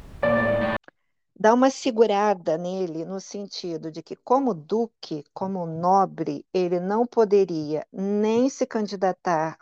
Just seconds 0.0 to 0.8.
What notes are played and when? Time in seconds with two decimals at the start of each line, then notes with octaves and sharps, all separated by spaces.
0.23 A#2 D5
0.36 A2
0.48 G#2
0.61 A2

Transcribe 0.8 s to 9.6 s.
dar uma segurada nele, no sentido de que, como duque, como nobre, ele não poderia nem se candidatar